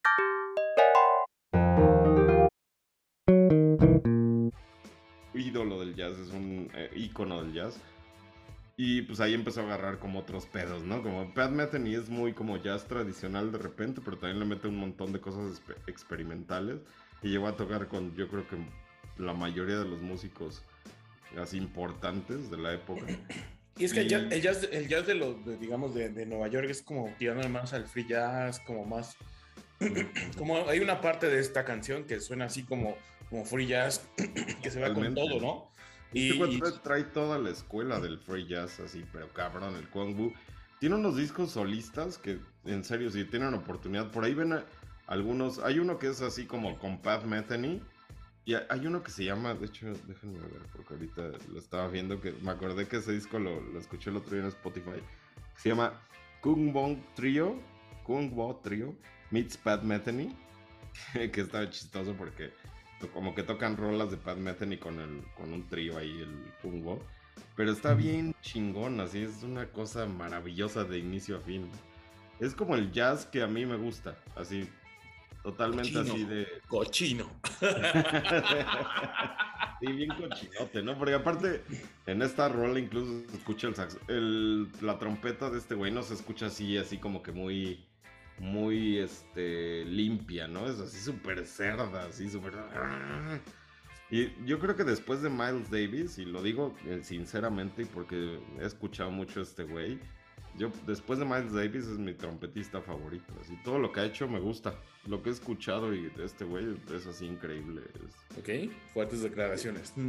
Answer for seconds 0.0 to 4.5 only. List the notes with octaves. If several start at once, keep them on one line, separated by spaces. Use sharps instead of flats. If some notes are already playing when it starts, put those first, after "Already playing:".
A5 D6 F6 G6 A6 A#6
G4
D#5
A#4 C#5 D5 E5 F#5 G#5
F#5 G5 B5 C6
F2
D#2
D#4
G4
F4
F#3
D#3
F1 C2 D#3 E3
A#2